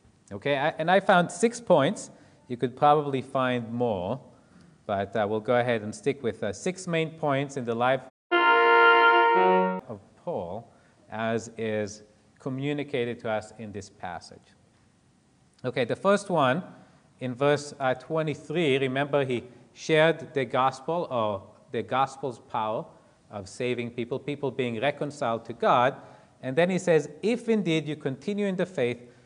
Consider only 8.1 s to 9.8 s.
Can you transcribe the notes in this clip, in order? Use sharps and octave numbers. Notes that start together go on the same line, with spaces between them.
F4 A#4
F#3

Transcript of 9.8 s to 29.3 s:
of Paul as is communicated to us in this passage. Okay, the first one in verse uh, 23, remember he shared the gospel or the gospel's power of saving people, people being reconciled to God. And then he says, if indeed you continue in the faith,